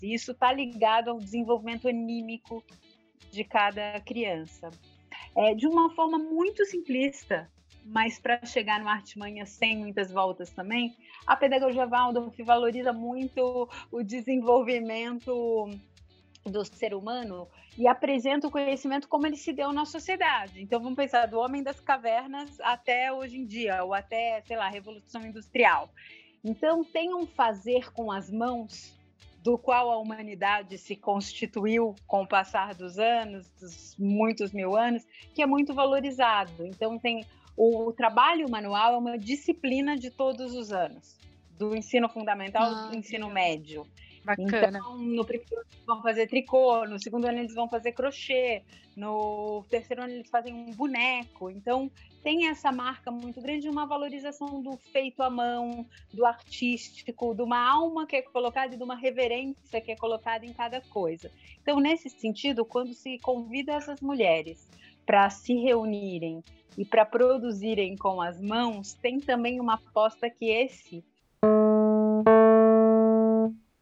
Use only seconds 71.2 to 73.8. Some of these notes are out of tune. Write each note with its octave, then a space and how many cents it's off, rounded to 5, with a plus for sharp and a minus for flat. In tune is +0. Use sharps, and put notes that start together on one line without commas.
A3 -40
A3 +15